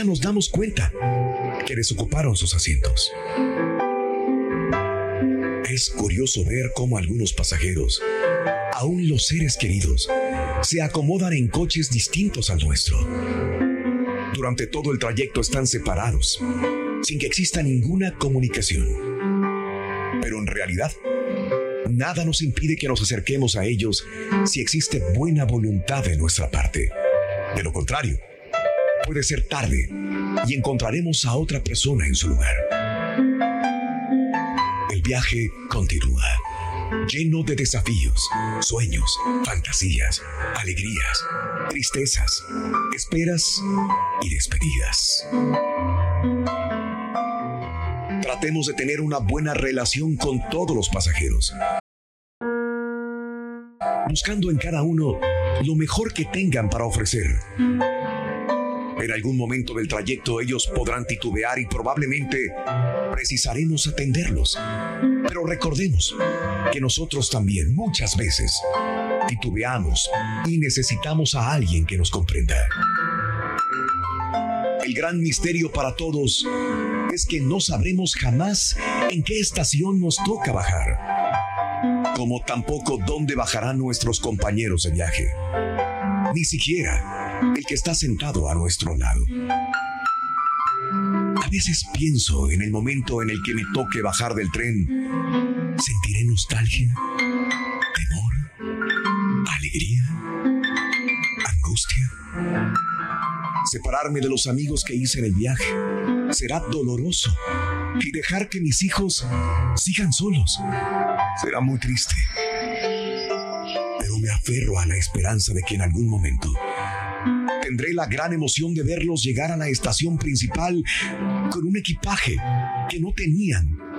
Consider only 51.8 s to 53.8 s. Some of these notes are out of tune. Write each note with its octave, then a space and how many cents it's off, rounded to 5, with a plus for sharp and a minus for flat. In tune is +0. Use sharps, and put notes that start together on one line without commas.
A#3 +25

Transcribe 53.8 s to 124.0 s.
buscando en cada uno lo mejor que tengan para ofrecer. En algún momento del trayecto ellos podrán titubear y probablemente precisaremos atenderlos. Pero recordemos que nosotros también muchas veces titubeamos y necesitamos a alguien que nos comprenda. El gran misterio para todos es que no sabremos jamás en qué estación nos toca bajar, como tampoco dónde bajarán nuestros compañeros de viaje, ni siquiera el que está sentado a nuestro lado. Veces pienso en el momento en el que me toque bajar del tren, sentiré nostalgia, temor, alegría, angustia. Separarme de los amigos que hice en el viaje será doloroso y dejar que mis hijos sigan solos será muy triste. Pero me aferro a la esperanza de que en algún momento tendré la gran emoción de verlos llegar a la estación principal con un equipaje que no tenían